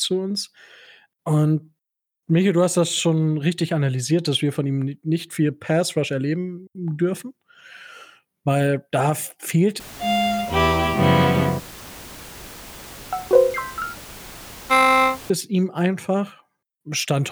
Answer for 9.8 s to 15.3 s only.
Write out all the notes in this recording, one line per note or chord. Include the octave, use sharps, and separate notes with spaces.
G#3 F5
E2 E4 G4
F#2 C#3 F3 G3 B3 E4
F#5 E6
F#4 B4 C5
C6 E6 G6 B6 C7
E6 F6
C4